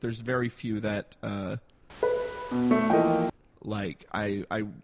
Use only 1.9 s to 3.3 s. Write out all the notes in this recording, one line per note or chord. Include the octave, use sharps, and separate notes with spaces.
B4
B2
A3
E3 F3 A#3 D#5 G5